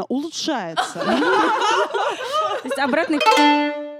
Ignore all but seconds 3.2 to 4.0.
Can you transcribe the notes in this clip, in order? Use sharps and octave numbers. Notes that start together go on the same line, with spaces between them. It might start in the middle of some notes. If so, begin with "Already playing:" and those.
D#5
A4
C5
D4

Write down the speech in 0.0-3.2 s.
улучшается. То есть обратный